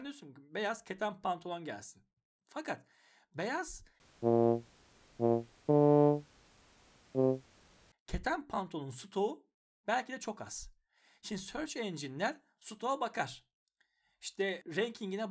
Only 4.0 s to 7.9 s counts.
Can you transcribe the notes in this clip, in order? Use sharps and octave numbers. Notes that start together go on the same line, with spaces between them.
A#2
A#2
D3
C3